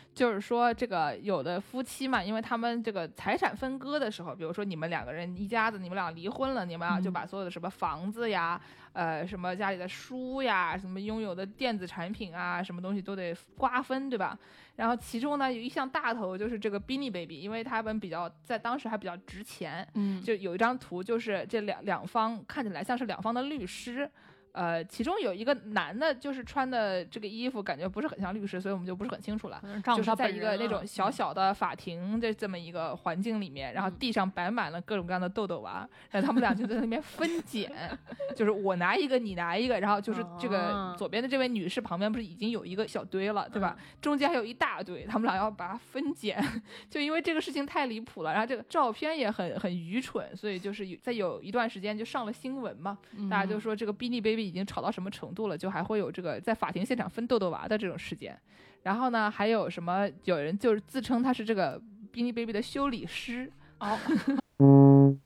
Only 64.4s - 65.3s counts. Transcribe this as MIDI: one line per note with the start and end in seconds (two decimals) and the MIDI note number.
64.60 65.08 49